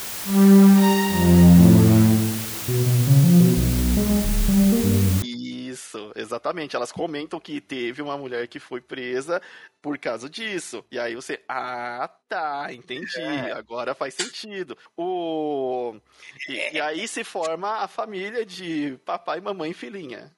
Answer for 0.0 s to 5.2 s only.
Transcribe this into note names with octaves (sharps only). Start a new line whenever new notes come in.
G3
A#5
F2
A2
B2
B2
C#3
F3
B2
B1
G#3
D1
G3
A#3
G2
F#2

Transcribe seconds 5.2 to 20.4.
Isso, exatamente. Elas comentam que teve uma mulher que foi presa por causa disso. E aí você, ah, tá, entendi. É. Agora faz sentido. O e, e, aí se forma a família de papai, mamãe e filhinha.